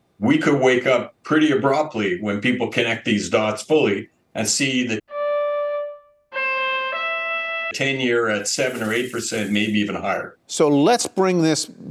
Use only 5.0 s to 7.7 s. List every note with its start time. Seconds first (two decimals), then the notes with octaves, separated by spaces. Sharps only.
5.12 D5
6.34 C5
6.96 E5